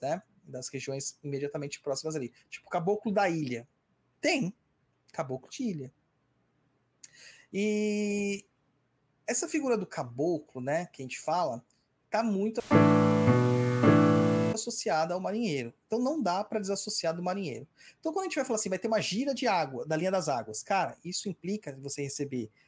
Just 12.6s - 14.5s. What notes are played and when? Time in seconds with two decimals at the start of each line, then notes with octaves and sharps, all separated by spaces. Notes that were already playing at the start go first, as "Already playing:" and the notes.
12.71 A2 E3 D4
13.27 B2
13.83 A2 E3 D4